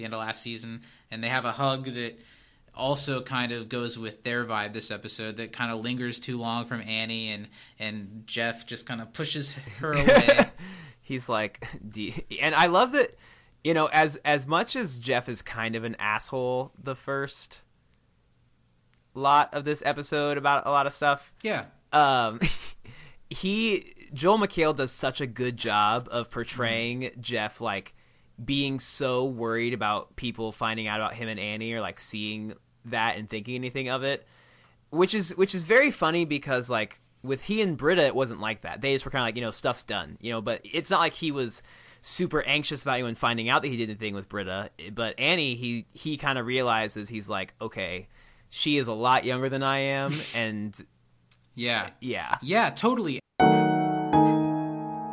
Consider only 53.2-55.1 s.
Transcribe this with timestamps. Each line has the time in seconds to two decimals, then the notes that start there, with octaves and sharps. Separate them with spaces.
53.40 D#3 F#3 A3 D#4 F#5
54.13 D#3 A3 D#4 G#5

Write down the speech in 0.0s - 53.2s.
the end of last season, and they have a hug that also kind of goes with their vibe this episode that kind of lingers too long from Annie and and Jeff just kind of pushes her away. He's like, D- and I love that. You know, as as much as Jeff is kind of an asshole, the first lot of this episode about a lot of stuff, yeah. um, he Joel McHale does such a good job of portraying Jeff like being so worried about people finding out about him and Annie or like seeing that and thinking anything of it, which is which is very funny because like with he and Britta it wasn't like that. They just were kind of like you know stuff's done, you know. But it's not like he was super anxious about anyone finding out that he did anything with Britta. But Annie, he he kind of realizes he's like okay. She is a lot younger than I am, and Yeah. yeah, Yeah, totally.